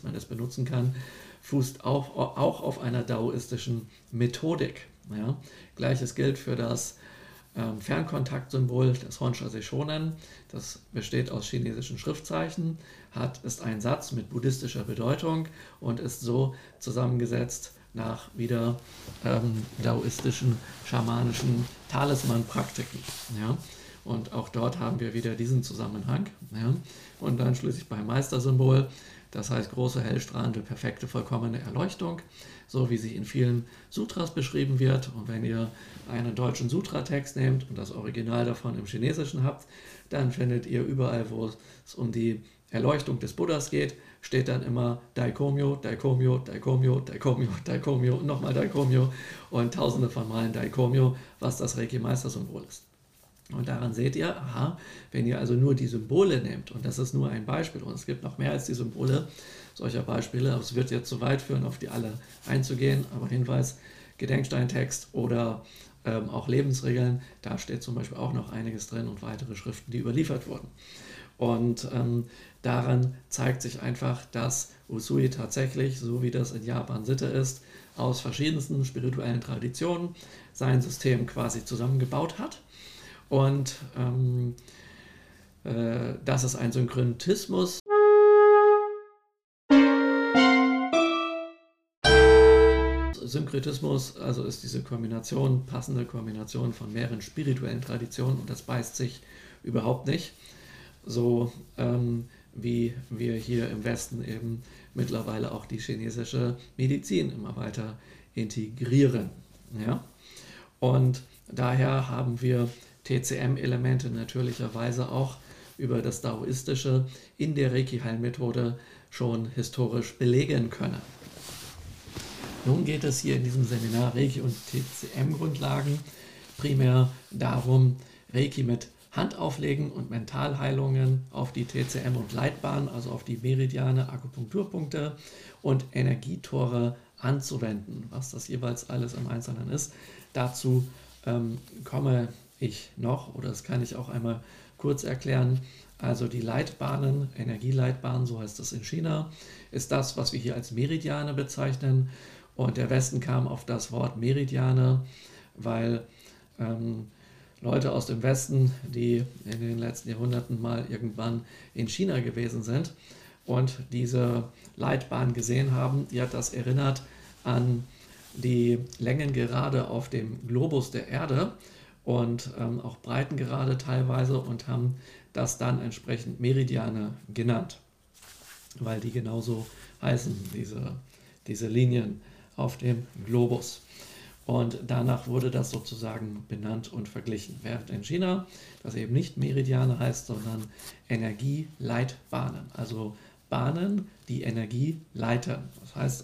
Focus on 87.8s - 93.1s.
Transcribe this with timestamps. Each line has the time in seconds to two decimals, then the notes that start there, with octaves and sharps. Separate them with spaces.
87.89 G#4
89.70 C#4 A#4 C5 D5
90.35 C4 F5 F#5 C6
90.93 E4 E5 D6
92.05 C2 E4 A4 G5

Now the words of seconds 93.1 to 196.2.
Synkretismus, also ist diese Kombination, passende Kombination von mehreren spirituellen Traditionen und das beißt sich überhaupt nicht. So ähm, wie wir hier im Westen eben mittlerweile auch die chinesische Medizin immer weiter integrieren. Ja? Und daher haben wir TCM-Elemente natürlicherweise auch über das Daoistische in der Reiki-Heilmethode schon historisch belegen können. Nun geht es hier in diesem Seminar Reiki und TCM-Grundlagen primär darum, Reiki mit Handauflegen und Mentalheilungen auf die TCM und Leitbahn, also auf die Meridiane, Akupunkturpunkte und Energietore anzuwenden. Was das jeweils alles im Einzelnen ist, dazu ähm, komme ich noch oder das kann ich auch einmal kurz erklären. Also die Leitbahnen, Energieleitbahnen, so heißt das in China, ist das, was wir hier als Meridiane bezeichnen. Und der Westen kam auf das Wort Meridiane, weil ähm, Leute aus dem Westen, die in den letzten Jahrhunderten mal irgendwann in China gewesen sind und diese Leitbahn gesehen haben, die hat das erinnert an die Längengerade auf dem Globus der Erde und ähm, auch Breitengerade teilweise und haben das dann entsprechend Meridiane genannt, weil die genauso heißen, diese, diese Linien auf dem Globus. Und danach wurde das sozusagen benannt und verglichen. Während in China das eben nicht Meridiane heißt, sondern Energieleitbahnen. Also Bahnen, die Energie leiten. Das heißt,